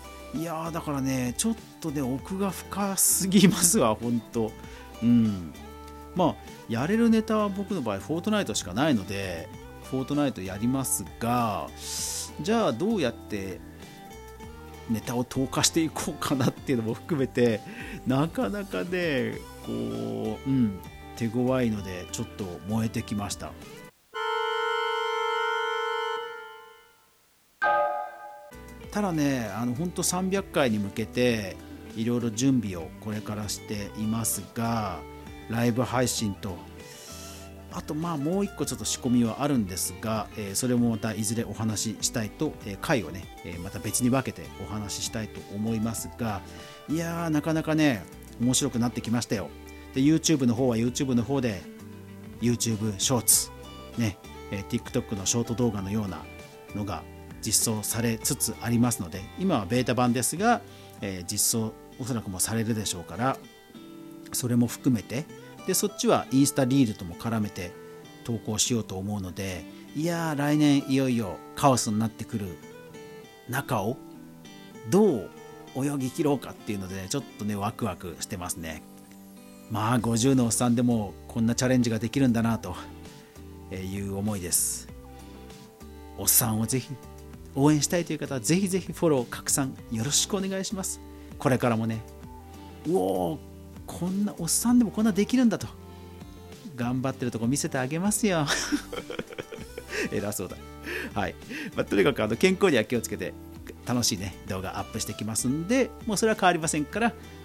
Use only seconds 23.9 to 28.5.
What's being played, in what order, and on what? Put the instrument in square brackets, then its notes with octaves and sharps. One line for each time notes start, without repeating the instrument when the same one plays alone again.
[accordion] A4 A#4 C6 F#6
[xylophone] D5 F5 F#5 G#5 D#6 G6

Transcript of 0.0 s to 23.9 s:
いやーだからねちょっとね奥が深すぎますわ 本当。うん。まあやれるネタは僕の場合フォートナイトしかないのでフォートナイトやりますがじゃあどうやってネタを投下していこうかなっていうのも含めてなかなかねこううん手強いのでちょっと燃えてきました。